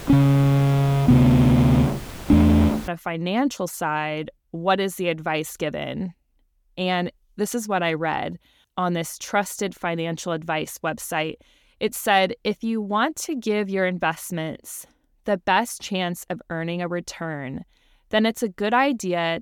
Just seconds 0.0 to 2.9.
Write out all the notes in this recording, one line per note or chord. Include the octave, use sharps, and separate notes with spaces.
C#3 C#4
D2 C3 B3
E2 A3 D4